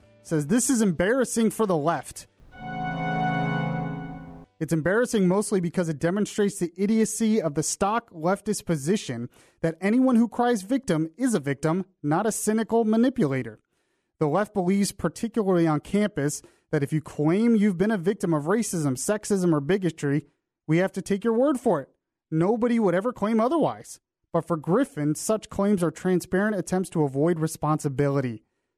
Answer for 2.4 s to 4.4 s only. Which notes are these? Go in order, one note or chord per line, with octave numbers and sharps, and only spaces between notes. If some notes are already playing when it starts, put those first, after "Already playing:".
C#3 E3 A3 C4 F#5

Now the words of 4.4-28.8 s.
It's embarrassing mostly because it demonstrates the idiocy of the stock leftist position that anyone who cries victim is a victim, not a cynical manipulator. The left believes, particularly on campus, that if you claim you've been a victim of racism, sexism, or bigotry, we have to take your word for it. Nobody would ever claim otherwise. But for Griffin, such claims are transparent attempts to avoid responsibility